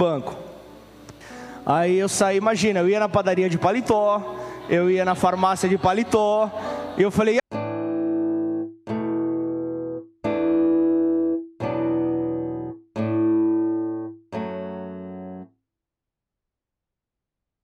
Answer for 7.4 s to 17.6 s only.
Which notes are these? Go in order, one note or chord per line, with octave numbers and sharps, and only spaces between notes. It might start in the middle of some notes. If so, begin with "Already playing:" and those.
A2 E3 D4
E2 B2 A3
E2 E3 A3 D4
E2 B2 F#3 B3 D4
A2 A3 D4
F#2 F#3 A3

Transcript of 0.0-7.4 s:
banco. Aí eu saí, imagina, eu ia na padaria de paletó, eu ia na farmácia de paletó. E eu falei, e